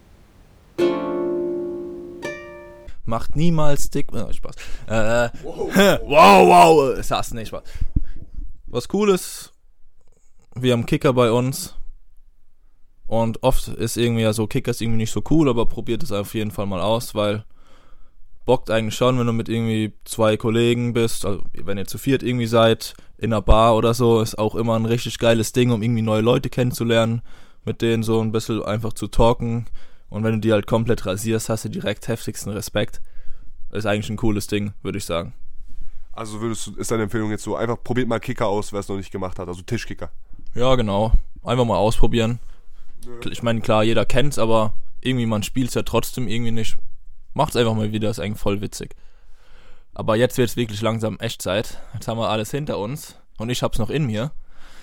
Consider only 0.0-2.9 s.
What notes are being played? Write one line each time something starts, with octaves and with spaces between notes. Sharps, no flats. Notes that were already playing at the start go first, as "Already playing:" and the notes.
F3 A3 C#4 D4
D5 A#5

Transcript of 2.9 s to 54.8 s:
Macht niemals dick. Äh, Spaß. Äh, wow, wow. Ist das nicht Spaß. Was cool ist, wir haben Kicker bei uns. Und oft ist irgendwie ja so, Kicker ist irgendwie nicht so cool, aber probiert es auf jeden Fall mal aus, weil bockt eigentlich schon, wenn du mit irgendwie zwei Kollegen bist, also wenn ihr zu viert irgendwie seid, in einer Bar oder so, ist auch immer ein richtig geiles Ding, um irgendwie neue Leute kennenzulernen, mit denen so ein bisschen einfach zu talken. Und wenn du die halt komplett rasierst, hast du direkt heftigsten Respekt. Ist eigentlich ein cooles Ding, würde ich sagen. Also würdest du, ist deine Empfehlung jetzt so, einfach probiert mal Kicker aus, wer es noch nicht gemacht hat, also Tischkicker. Ja, genau. Einfach mal ausprobieren. Ich meine, klar, jeder kennt's, aber irgendwie man spielt's ja trotzdem irgendwie nicht. Macht's einfach mal wieder, ist eigentlich voll witzig. Aber jetzt wird's wirklich langsam Echtzeit. Jetzt haben wir alles hinter uns und ich hab's noch in mir.